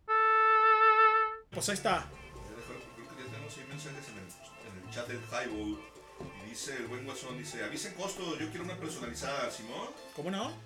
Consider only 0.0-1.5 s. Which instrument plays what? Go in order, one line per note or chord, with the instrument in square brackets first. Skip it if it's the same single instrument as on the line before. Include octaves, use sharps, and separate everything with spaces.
[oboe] A4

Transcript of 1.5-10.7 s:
pues ahí está. Creo que ya tenemos ahí mensajes en el, en el chat del Highball. Y dice el buen guasón, dice, avisen costo, yo quiero una personalizada, Simón. ¿Cómo no?